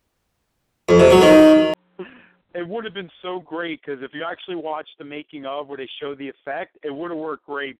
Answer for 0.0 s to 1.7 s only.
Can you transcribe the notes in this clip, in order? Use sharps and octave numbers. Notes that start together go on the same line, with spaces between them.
F2
C3
F#3
D#3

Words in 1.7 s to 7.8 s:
It would have been so great because if you actually watch the making of where they show the effect, it would have worked great.